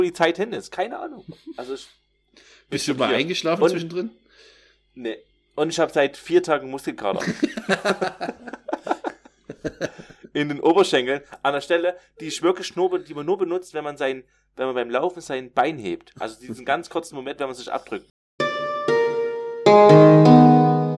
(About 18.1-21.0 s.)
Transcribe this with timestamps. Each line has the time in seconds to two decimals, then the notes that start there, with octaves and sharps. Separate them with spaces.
18.40 D5
18.88 A#4
19.66 G#3
19.89 D#3
20.25 B3